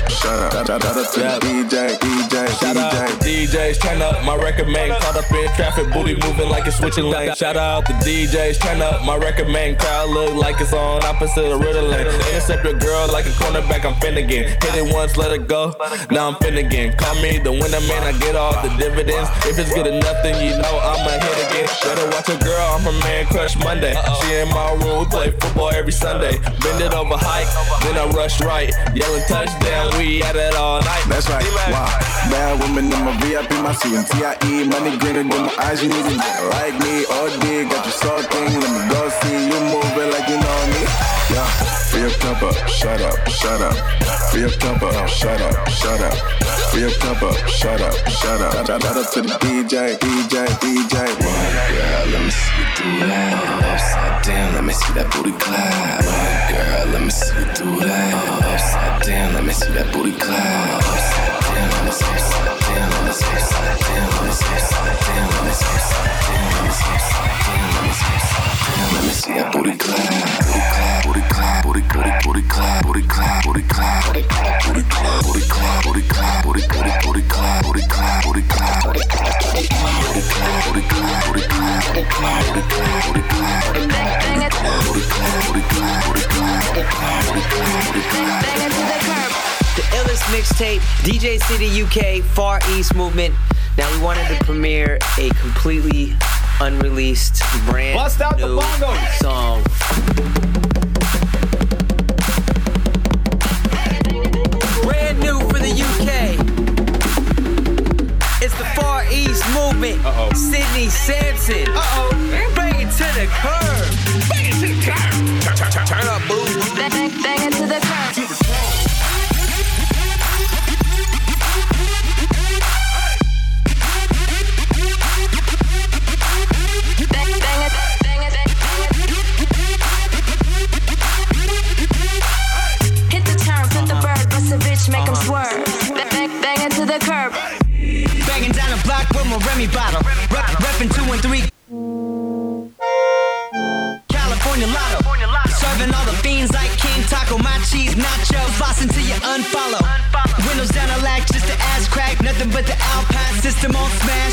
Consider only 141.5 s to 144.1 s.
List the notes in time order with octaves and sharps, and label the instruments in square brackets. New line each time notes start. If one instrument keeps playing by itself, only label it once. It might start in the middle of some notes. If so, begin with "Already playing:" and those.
[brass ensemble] A2 A#3
[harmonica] A#4 F5 [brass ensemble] C5
[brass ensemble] C#3 F3 A3 [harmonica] G5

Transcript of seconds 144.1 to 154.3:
2 and 3 California Lotto. Serving all the fiends like King Taco, my cheese nachos. Boss until you unfollow. Windows down the lack just to ass crack. Nothing but the Alpine system on smash.